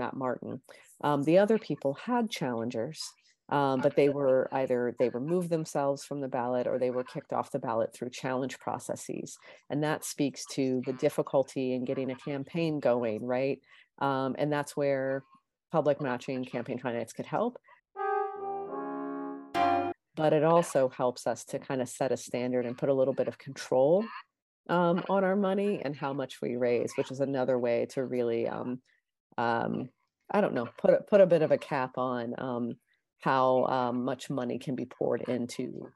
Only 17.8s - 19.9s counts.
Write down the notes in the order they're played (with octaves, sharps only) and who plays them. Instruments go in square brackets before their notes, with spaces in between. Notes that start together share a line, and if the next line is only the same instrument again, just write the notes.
[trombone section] G4 G#4
E2 G4
F3 G#3 C#4
[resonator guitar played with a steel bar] G2 G3 F4 [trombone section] C#4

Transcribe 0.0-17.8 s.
Matt Martin. Um, the other people had challengers, um, but they were either they removed themselves from the ballot or they were kicked off the ballot through challenge processes and that speaks to the difficulty in getting a campaign going right um, and that's where public matching campaign finance could help